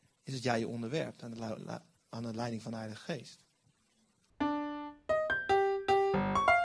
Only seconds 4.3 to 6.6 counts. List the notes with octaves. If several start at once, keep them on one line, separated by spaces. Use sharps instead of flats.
D4
D#5
G6
G4
G4
G1
C#6
F5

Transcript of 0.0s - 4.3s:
is dat jij je onderwerpt aan de, aan de leiding van de Heilige Geest.